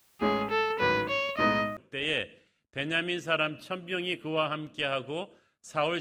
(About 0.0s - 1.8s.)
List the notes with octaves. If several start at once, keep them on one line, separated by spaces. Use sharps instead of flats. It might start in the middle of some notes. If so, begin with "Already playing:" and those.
A1 A2 G#3 C#4 G#4
A4
A1 G#2 D#3 F#3 B4
C#5
B1 A2 G#3 B3 D#4 D#5